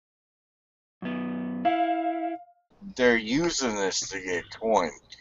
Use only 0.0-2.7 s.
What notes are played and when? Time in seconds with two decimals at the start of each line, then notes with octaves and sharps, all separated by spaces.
1.02 F#2 B3
1.65 E4 F5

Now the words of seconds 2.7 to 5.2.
they're using this to get coin.